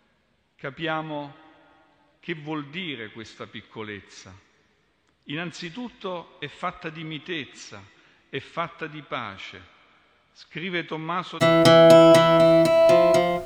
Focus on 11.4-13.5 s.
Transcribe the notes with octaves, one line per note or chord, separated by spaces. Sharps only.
E3
E3
E4
E3
E4
E4
F3
F3